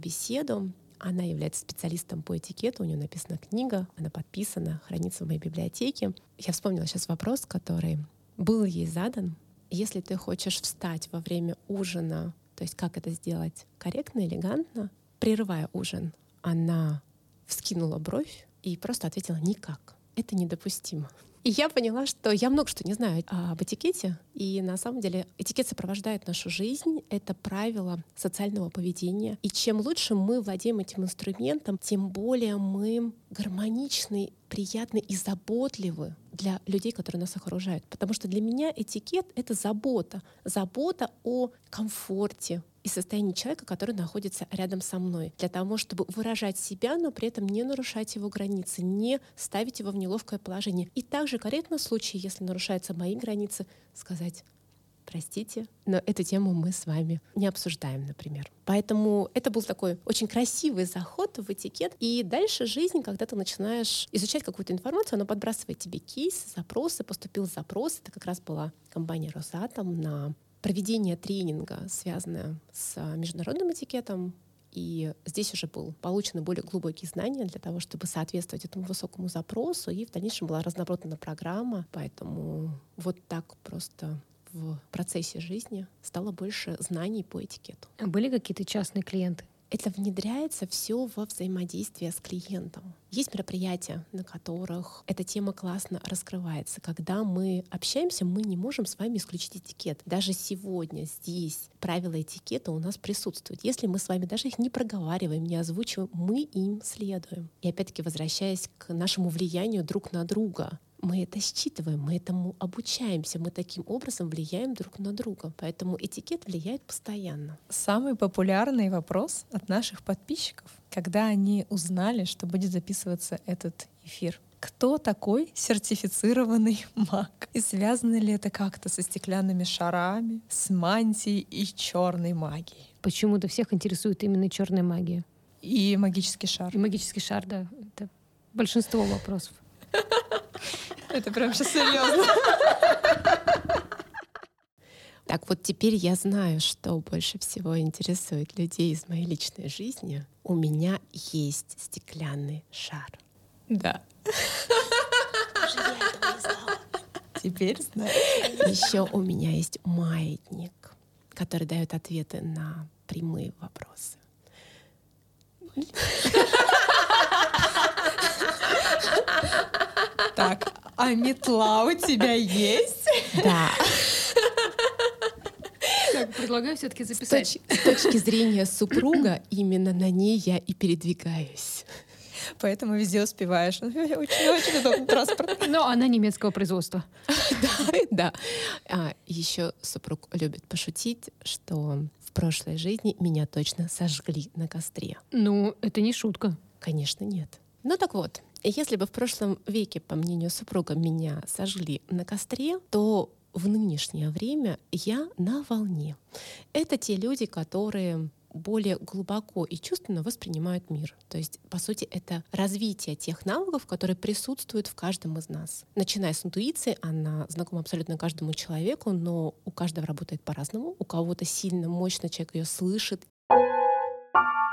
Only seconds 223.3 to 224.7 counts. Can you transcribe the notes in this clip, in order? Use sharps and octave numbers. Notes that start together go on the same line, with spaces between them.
B4 C5 G#5 A5
A5 C#6 D6 F6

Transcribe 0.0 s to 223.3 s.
беседу, она является специалистом по этикету, у нее написана книга, она подписана, хранится в моей библиотеке. Я вспомнила сейчас вопрос, который был ей задан если ты хочешь встать во время ужина, то есть как это сделать корректно, элегантно, прерывая ужин, она вскинула бровь и просто ответила «никак». Это недопустимо. И я поняла, что я много что не знаю об этикете. И на самом деле этикет сопровождает нашу жизнь. Это правило социального поведения. И чем лучше мы владеем этим инструментом, тем более мы гармоничны, приятны и заботливы для людей, которые нас окружают. Потому что для меня этикет— это забота. Забота о комфорте, и состояние человека, который находится рядом со мной, для того, чтобы выражать себя, но при этом не нарушать его границы, не ставить его в неловкое положение. И также корректно в случае, если нарушаются мои границы, сказать простите, но эту тему мы с вами не обсуждаем, например. Поэтому это был такой очень красивый заход в этикет. И дальше жизнь, когда ты начинаешь изучать какую-то информацию, она подбрасывает тебе кейс, запросы, поступил запрос. Это как раз была компания «Росатом» на проведение тренинга, связанное с а, международным этикетом, и здесь уже был получены более глубокие знания для того, чтобы соответствовать этому высокому запросу. И в дальнейшем была разработана программа. Поэтому вот так просто в процессе жизни стало больше знаний по этикету. А были какие-то частные клиенты? Это внедряется все во взаимодействие с клиентом. Есть мероприятия, на которых эта тема классно раскрывается. Когда мы общаемся, мы не можем с вами исключить этикет. Даже сегодня здесь правила этикета у нас присутствуют. Если мы с вами даже их не проговариваем, не озвучиваем, мы им следуем. И опять-таки, возвращаясь к нашему влиянию друг на друга, мы это считываем, мы этому обучаемся, мы таким образом влияем друг на друга. Поэтому этикет влияет постоянно. Самый популярный вопрос от наших подписчиков, когда они узнали, что будет записываться этот эфир. Кто такой сертифицированный маг? И связано ли это как-то со стеклянными шарами, с мантией и черной магией? Почему-то всех интересует именно черная магия. И магический шар. И магический шар, да. Это большинство вопросов. Это прям сейчас серьезно. Так вот теперь я знаю, что больше всего интересует людей из моей личной жизни. У меня есть стеклянный шар. Да. Теперь знаю. Еще у меня есть маятник, который дает ответы на прямые вопросы. Так, а метла у тебя есть? Да. Так, предлагаю все-таки С, записать. точ- с точки зрения супруга, именно на ней я и передвигаюсь. Поэтому везде успеваешь. Очень-очень удобный транспорт. Но она немецкого производства. Да. А, еще супруг любит пошутить, что в прошлой жизни меня точно сожгли на костре. Ну, это не шутка. Конечно, нет. Ну так вот, если бы в прошлом веке, по мнению супруга, меня сожгли на костре, то в нынешнее время я на волне. Это те люди, которые более глубоко и чувственно воспринимают мир. То есть, по сути, это развитие тех навыков, которые присутствуют в каждом из нас. Начиная с интуиции, она знакома абсолютно каждому человеку, но у каждого работает по-разному. У кого-то сильно, мощно человек ее слышит,